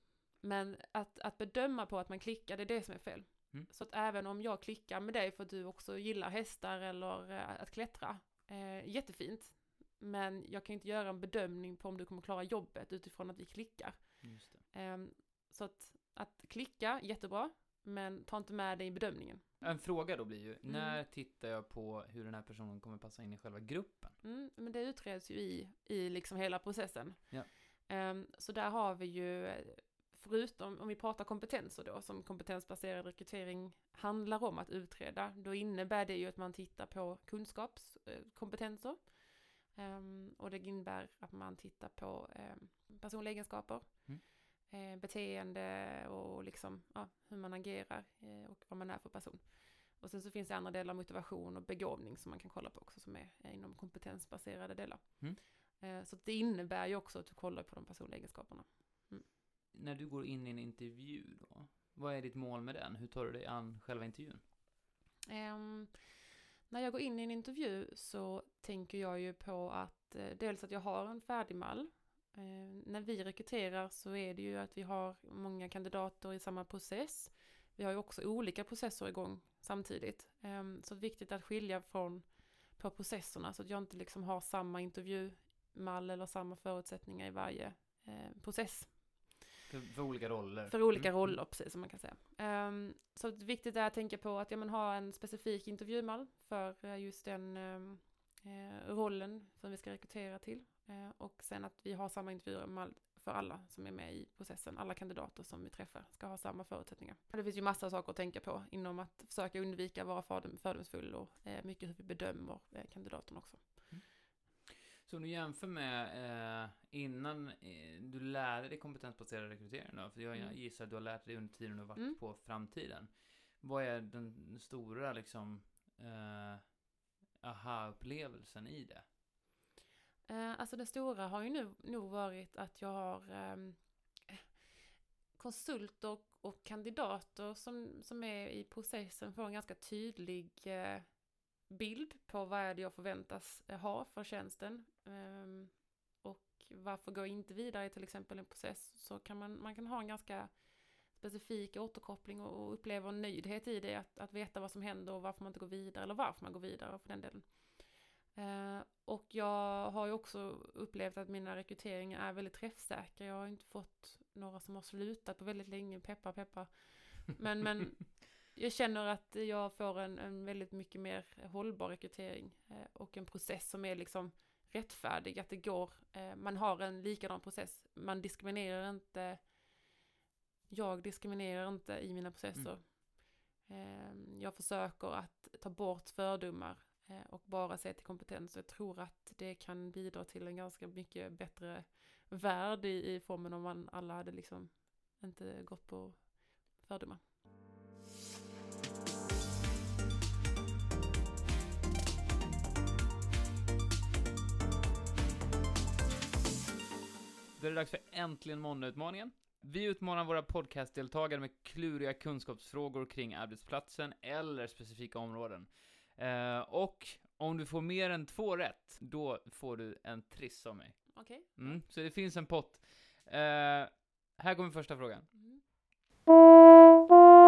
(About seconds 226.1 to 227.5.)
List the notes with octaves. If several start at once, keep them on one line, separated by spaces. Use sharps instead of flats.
E4
F4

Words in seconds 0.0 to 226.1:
Men att, att bedöma på att man klickar, det är det som är fel. Mm. Så att även om jag klickar med dig för att du också gillar hästar eller eh, att klättra, eh, jättefint. Men jag kan inte göra en bedömning på om du kommer klara jobbet utifrån att vi klickar. Eh, så att, att klicka, jättebra, men ta inte med det i bedömningen. En fråga då blir ju, Mm. när tittar jag på hur den här personen kommer passa in i själva gruppen? Mm, men det utreds ju i, i liksom hela processen. Ja. Ehm, så där har vi ju, eh, förutom om vi pratar kompetenser då, som kompetensbaserad rekrytering handlar om att utreda, då innebär det ju att man tittar på kunskapskompetenser. Ehm, och det innebär att man tittar på um, personliga egenskaper, Mm. eh, beteende och liksom, ja, hur man agerar eh, och vad man är för person. Och sen så finns det andra delar, motivation och begåvning som man kan kolla på också, som är, är inom kompetensbaserade delar. Mm. Eh, så det innebär ju också att du kollar på de personliga egenskaperna. När du går in i en intervju då, vad är ditt mål med den? Hur tar du dig an själva intervjun? Um, när jag går in i en intervju så tänker jag ju på att eh, dels att jag har en färdig mall. Uh, ehm, när vi rekryterar så är det ju att vi har många kandidater i samma process. Vi har ju också olika processer igång samtidigt. Um, så det är viktigt att skilja från på processerna så att jag inte liksom har samma intervjumall eller samma förutsättningar i varje eh, process. För, för olika roller? För olika Mm. roller, precis som man kan säga. Ehm, så viktigt är att tänka på att ja, men ha en specifik intervjumall för eh, just den eh, rollen som vi ska rekrytera till. Eh, och sen att vi har samma intervjumall för alla som är med i processen. Alla kandidater som vi träffar ska ha samma förutsättningar. Det finns ju massa saker att tänka på inom att försöka undvika att vara fördom, fördomsfull och eh, mycket hur vi bedömer eh, kandidaterna också. Så om du jämför med eh, innan eh, du lärde dig kompetensbaserad rekrytering då, för jag Mm. gissar att du har lärt dig under tiden du har varit Mm. på framtiden. Vad är den stora liksom eh, aha-upplevelsen i det? Eh, alltså det stora har ju nu nog varit att jag har ehm, konsulter och, kandidater som, som är i processen får en ganska tydlig eh, bild på vad är det jag förväntas eh, ha för tjänsten. Ehm, och varför går jag inte vidare i till exempel en process så kan man, man kan ha en ganska specifik återkoppling och, uppleva en nöjdhet i det, att, att veta vad som händer och varför man inte går vidare eller varför man går vidare för den delen. Ehm, och jag har ju också upplevt att mina rekryteringar är väldigt träffsäkra. Jag har inte fått några som har slutat på väldigt länge, peppa peppa. Men, men jag känner att jag får en, en väldigt mycket mer hållbar rekrytering eh, och en process som är liksom rättfärdig, att det går, eh, man har en likadan process. Man diskriminerar inte, jag diskriminerar inte i mina processer. Eh, jag försöker att ta bort fördomar och bara se till kompetens. Jag tror att det kan bidra till en ganska mycket bättre värld i, i formen om man alla hade liksom inte gått på fördomar. Då är det dags för Äntligen Måndag-utmaningen. Vi utmanar våra podcastdeltagare med kluriga kunskapsfrågor kring arbetsplatsen eller specifika områden. Eh, och om du får mer än två rätt, då får du en triss av mig. Okej. Mm, så det finns en pott. Eh, här kommer första frågan. Mm.